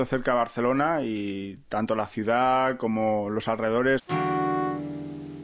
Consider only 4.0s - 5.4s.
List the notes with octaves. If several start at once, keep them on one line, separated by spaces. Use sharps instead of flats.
E2 D3 G3 A#3 F#4